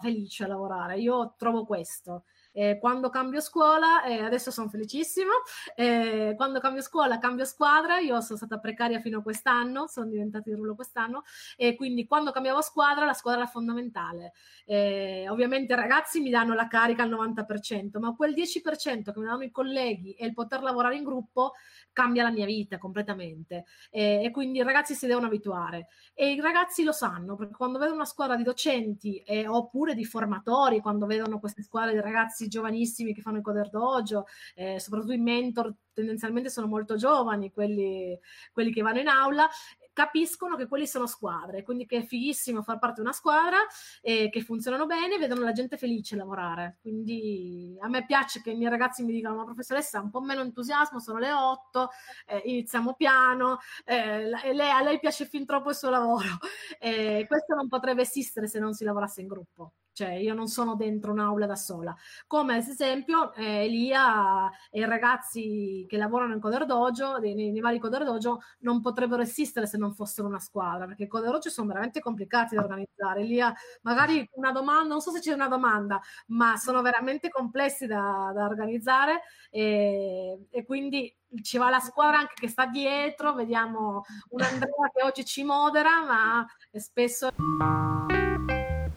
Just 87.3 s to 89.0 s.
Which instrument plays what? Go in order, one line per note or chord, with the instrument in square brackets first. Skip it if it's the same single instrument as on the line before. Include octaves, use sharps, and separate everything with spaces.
[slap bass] D#3 E3 D4 [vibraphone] D#4 C#6 D6
[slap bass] G#2 C3 E3 [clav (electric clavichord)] D#3
[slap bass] C2 G3 [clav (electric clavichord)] F#4 G4
[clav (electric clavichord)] C5 G5
[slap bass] D#2